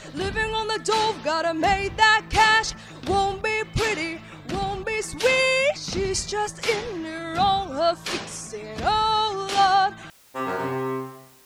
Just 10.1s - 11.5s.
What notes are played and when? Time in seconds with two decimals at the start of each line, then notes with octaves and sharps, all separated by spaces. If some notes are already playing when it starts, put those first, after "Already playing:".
10.34 C3
10.46 F#2
10.57 C3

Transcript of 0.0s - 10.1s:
Living on the dove, gotta make that cash. Won't She's just in the wrong. her feet saying, Oh Lord,